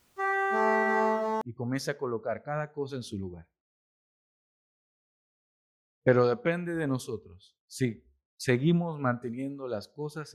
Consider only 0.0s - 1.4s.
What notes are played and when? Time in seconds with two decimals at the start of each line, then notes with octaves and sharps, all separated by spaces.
0.18 G4
0.52 A3
0.86 A3
1.19 A3